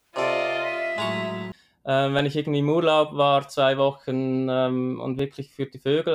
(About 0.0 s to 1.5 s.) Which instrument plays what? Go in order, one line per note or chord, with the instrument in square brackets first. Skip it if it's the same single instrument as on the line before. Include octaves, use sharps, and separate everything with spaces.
[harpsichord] C3 A4 [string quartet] F4 D#5 [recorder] D5
[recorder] E5
[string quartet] A2 F#3 [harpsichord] G#3 A#5 C#6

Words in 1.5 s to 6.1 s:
äh, wenn ich irgendwie im Urlaub war, zwei Wochen ähm, und wirklich für die Vögel,